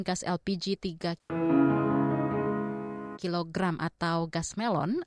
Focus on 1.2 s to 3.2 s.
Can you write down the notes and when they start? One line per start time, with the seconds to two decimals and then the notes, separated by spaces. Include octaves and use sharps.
1.30 E3
1.50 C#3
1.70 G#3
1.90 C#3
2.11 D#4
2.31 G#3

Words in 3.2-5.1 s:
kg atau gas melon